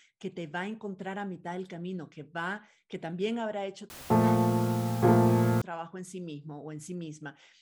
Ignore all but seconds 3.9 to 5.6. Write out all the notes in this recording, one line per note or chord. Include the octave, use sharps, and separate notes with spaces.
A#2 F3 A3
A#2 F3 A3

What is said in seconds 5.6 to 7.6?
trabajo en sí mismo o en sí misma,